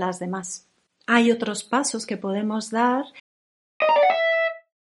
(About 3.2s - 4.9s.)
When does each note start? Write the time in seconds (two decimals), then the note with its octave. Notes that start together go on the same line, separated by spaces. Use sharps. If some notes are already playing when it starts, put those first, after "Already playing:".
3.82 D#5
3.89 A#5
3.96 D5
4.03 F#5
4.10 E5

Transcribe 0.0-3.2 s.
las demás hay otros pasos que podemos dar